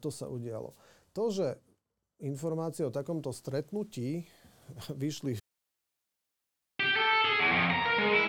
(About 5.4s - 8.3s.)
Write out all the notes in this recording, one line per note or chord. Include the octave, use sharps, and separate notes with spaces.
G4
A4
G#4
E2
F2
A#5
A#4
G#3
E4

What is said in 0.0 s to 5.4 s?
to sa udialo. To, že informácie o takomto stretnutí vyšli